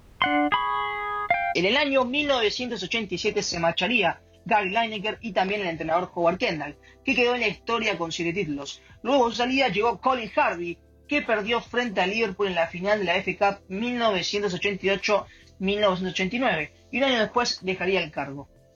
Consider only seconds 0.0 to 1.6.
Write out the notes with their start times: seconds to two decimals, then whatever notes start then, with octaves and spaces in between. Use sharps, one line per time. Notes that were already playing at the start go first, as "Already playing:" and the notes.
0.22 D4 F#5 C6
0.52 G#4 B5 C#6
1.30 F5 G5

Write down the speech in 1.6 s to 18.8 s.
En el año 1987 se marcharía Gary Lineker y también el entrenador Howard Kendall, que quedó en la historia con siete títulos. Luego su salida llegó Colin Harvey, que perdió frente a Liverpool en la final de la Cup 1988-1989, y un año después dejaría el cargo.